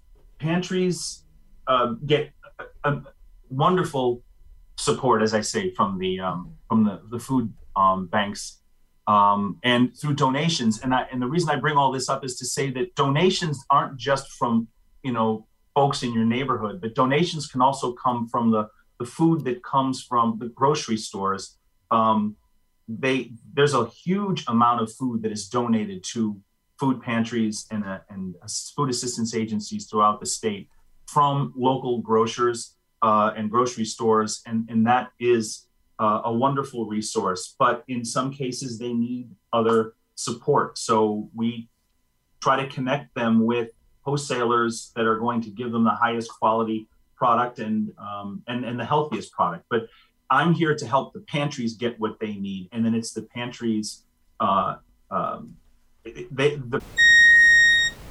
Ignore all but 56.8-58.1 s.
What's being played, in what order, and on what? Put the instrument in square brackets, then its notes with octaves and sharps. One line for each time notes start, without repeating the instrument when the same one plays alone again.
[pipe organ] A#6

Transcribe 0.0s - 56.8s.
pantries uh, get a, a wonderful support, as I say, from the um, from the, the food um, banks um, and through donations. And I, and the reason I bring all this up is to say that donations aren't just from you know folks in your neighborhood, but donations can also come from the the food that comes from the grocery stores. Um, they there's a huge amount of food that is donated to food pantries and, uh, and food assistance agencies throughout the state from local grocers uh, and grocery stores, and and that is uh, a wonderful resource, but in some cases they need other support. So we try to connect them with wholesalers that are going to give them the highest quality product and um, and and the healthiest product. But I'm here to help the pantries get what they need, and then it's the pantries. Uh, um, they, the